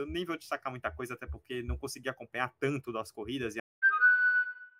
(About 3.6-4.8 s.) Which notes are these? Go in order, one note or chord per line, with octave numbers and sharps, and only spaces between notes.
G6
D#6
F#6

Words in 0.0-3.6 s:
Eu nem vou destacar muita coisa, até porque não consegui acompanhar tanto das corridas e